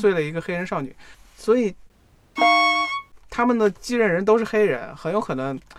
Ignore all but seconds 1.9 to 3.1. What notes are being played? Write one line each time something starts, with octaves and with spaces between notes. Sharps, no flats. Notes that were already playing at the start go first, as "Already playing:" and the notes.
D#4 F5 C#6